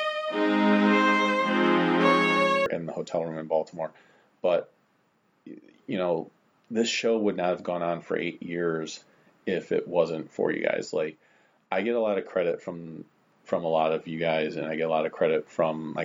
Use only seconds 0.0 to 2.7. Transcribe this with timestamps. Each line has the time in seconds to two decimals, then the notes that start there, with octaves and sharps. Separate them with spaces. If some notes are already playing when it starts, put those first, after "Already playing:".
Already playing: D#5
0.32 G#3 C4 D#4
0.88 C5
1.43 F3 G#3 C4 D#4
2.00 C#5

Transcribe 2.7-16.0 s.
in the hotel room in Baltimore. But you know, this show would not have gone on for eight years if it wasn't for you guys. Like, I get a lot of credit from from a lot of you guys, and I get a lot of credit from my